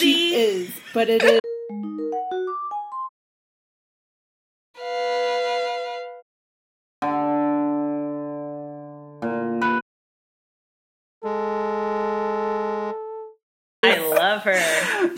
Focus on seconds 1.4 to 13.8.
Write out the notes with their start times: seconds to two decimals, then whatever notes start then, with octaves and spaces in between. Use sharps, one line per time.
1.44 A#4
1.70 G#3
1.83 D#4
1.99 A#4
2.12 F#5
2.31 F#4
2.47 D6
2.71 G#5
2.92 C6
4.81 B4 F5
7.02 D3
9.22 A#2
9.61 B4
11.24 G#3 A4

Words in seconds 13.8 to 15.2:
I love her.